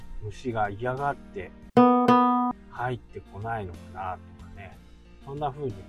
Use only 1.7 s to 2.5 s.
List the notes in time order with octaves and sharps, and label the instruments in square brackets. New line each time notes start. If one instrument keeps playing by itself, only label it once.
[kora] B3
B3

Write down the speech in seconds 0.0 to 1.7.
虫が嫌がって